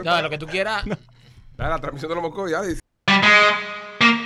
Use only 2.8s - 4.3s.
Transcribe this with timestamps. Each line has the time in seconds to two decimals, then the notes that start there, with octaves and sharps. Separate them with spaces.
3.08 G3
3.23 G#3
4.01 A#3